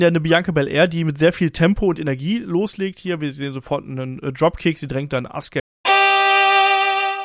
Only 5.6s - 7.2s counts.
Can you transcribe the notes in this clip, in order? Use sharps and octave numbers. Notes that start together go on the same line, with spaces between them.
G4 D#5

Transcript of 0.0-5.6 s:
ja eine Bianca Belair, die mit sehr viel Tempo und Energie loslegt hier. Wir sehen sofort einen äh, Dropkick, sie drängt dann Asuka